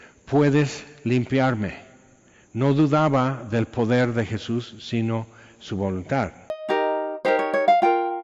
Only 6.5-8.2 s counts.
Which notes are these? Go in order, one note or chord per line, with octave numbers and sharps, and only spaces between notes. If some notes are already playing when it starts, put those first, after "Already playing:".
Already playing: D#5
D#4 G4 A#4
D#4 G4 A#4 C5
C#5
C#5
F5
F4 A#4 G5